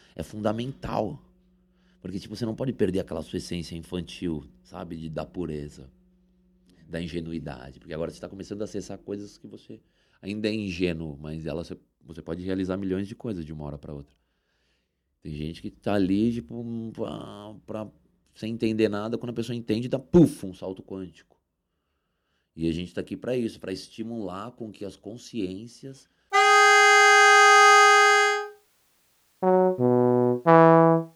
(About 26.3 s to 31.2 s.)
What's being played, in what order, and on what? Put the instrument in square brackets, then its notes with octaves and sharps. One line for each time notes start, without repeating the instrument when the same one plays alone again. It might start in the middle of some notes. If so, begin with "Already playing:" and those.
[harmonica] G#4 G5
[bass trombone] F#3
B2
E3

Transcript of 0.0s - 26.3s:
é fundamental. Porque tipo, você não pode perder aquela sua essência infantil, sabe? De, da pureza, da ingenuidade. Porque agora você está começando a acessar coisas que você ainda é ingênuo, mas ela, você pode realizar milhões de coisas de uma hora para outra. Tem gente que tá ali, tipo, pra, pra- sem entender nada, quando a pessoa entende, dá puf, um salto quântico. E a gente tá aqui para isso, para estimular com que as consciências